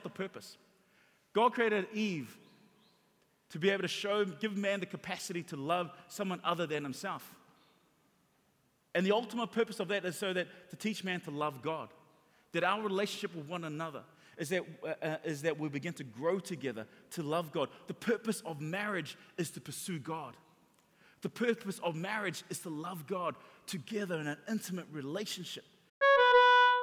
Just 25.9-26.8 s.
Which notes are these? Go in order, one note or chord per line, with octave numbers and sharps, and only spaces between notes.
C#5
B4
B4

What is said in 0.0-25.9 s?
the purpose. God created Eve to be able to show, give man the capacity to love someone other than himself. And the ultimate purpose of that is so that to teach man to love God, that our relationship with one another is that, uh, uh is that we begin to grow together to love God. The purpose of marriage is to pursue God. The purpose of marriage is to love God together in an intimate relationship.